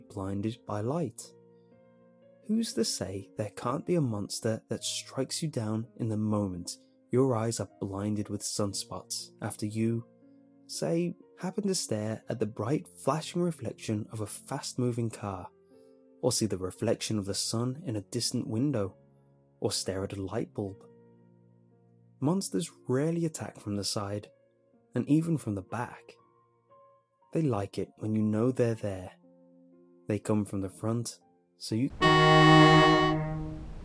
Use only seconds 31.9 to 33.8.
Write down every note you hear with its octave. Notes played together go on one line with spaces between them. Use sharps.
D#3 F#4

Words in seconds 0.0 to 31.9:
blinded by light. Who's to say there can't be a monster that strikes you down in the moment your eyes are blinded with sunspots after you, say, happen to stare at the bright flashing reflection of a fast moving car, or see the reflection of the sun in a distant window, or stare at a light bulb? Monsters rarely attack from the side, and even from the back. They like it when you know they're there. They come from the front so you